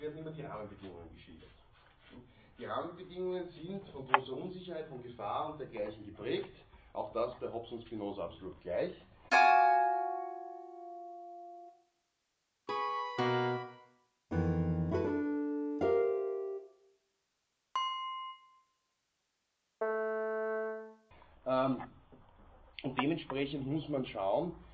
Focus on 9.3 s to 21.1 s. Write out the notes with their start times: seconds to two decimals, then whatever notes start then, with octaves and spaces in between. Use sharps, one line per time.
9.31 F4 F#4 G#5 D6
12.69 G#4 B4 B5 C#6
13.18 B2 A#3 F#4
14.31 F2 D#3 E3 B3
14.91 E4 F#4 A4 B4
15.04 D4 A4
15.81 G4 A#4 C5 E5 F5
17.76 C6
19.82 A3